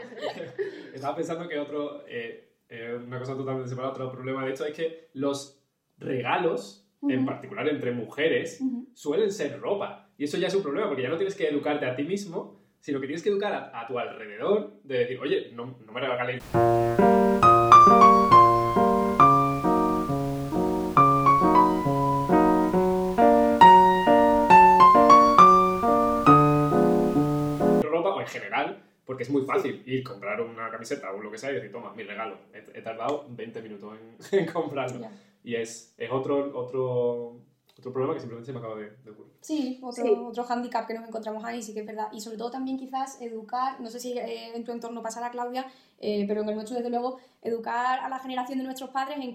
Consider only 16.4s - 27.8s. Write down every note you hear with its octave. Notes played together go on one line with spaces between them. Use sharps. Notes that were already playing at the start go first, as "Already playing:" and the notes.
A#2
G3 A#3
A#2 D#6
D6
G3 A#3
C#6
A#2 C6
G3 A#3
C#3 D6
F#3 A#3 D#4
C#3
F#3 A#3 D#4
C#3 D6
C#6
F#3 A#3 D#4
B5
C#3
F#3 A#3 D#4
F#3
A#3 D4
F#3 A#5
A#3 D4
F#3 A5
C6
A#3 D4
C#6
F#3 D6
A#3
D4
D3 D#6
F3 G#3 B3 D4
D3
F3 G#3 B3 D4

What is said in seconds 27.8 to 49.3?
ropa, o en general, porque es muy fácil ir comprar una camiseta o lo que sea y decir, toma, mi regalo. He, tardado 20 minutos en, comprarlo. Y es, es otro, otro otro problema que simplemente se me acaba de, ocurrir. Sí otro, otro hándicap que nos encontramos ahí, sí que es verdad. Y sobre todo también quizás educar, no sé si eh, en tu entorno pasará, Claudia, eh, pero en el nuestro desde luego, educar a la generación de nuestros padres en